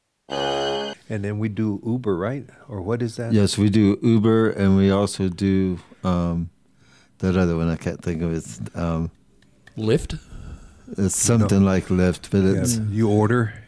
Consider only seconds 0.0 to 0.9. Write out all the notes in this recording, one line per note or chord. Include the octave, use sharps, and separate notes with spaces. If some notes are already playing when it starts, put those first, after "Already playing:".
C#2 G#4 F#6 G6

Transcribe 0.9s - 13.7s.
And then we do Uber, right? Or what is that? yes, we do Uber, and we also do um, that other one. I can't think of it. Um, Lyft. it's something like Lyft, but Yeah, it's you order,